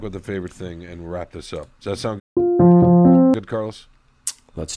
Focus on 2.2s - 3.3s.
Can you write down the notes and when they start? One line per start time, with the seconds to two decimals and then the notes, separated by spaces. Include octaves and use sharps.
2.37 F4
2.59 F3
2.82 F3
3.05 C4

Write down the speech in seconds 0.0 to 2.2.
with a favorite thing and wrap this up. Does that sound